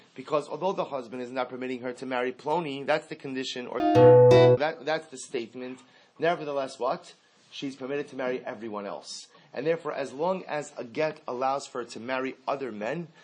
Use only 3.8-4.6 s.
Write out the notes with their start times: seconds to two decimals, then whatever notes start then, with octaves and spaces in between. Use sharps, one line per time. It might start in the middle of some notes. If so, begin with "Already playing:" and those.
Already playing: D#4 F4
3.95 B2
4.31 E4 F#4